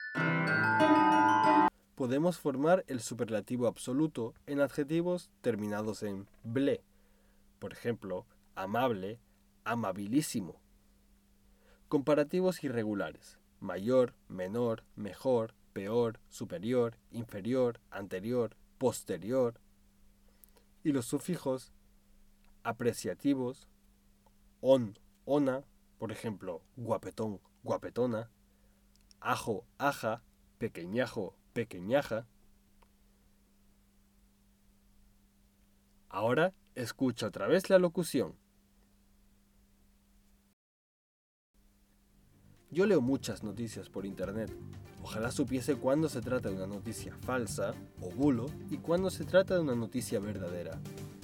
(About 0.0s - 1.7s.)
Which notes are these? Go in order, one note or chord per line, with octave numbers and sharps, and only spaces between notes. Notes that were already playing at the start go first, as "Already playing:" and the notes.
Already playing: F#6 A6
C3 E3 G3
A2 G6
A5
G3 D#4 F#4 B5
A5
A2 B5
C6
G3 D#4 F#4 A5